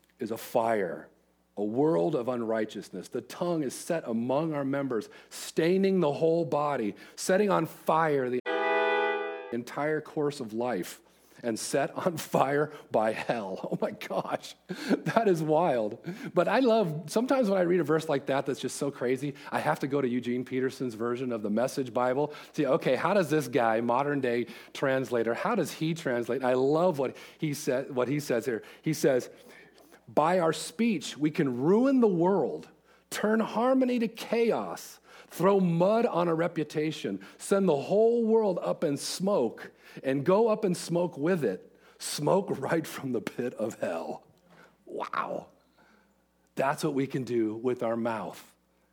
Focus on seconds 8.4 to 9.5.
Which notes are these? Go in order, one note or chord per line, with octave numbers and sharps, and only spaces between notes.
A3 E4 G4 G#4 B4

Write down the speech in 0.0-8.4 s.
is a fire, a world of unrighteousness. The tongue is set among our members, staining the whole body, setting on fire the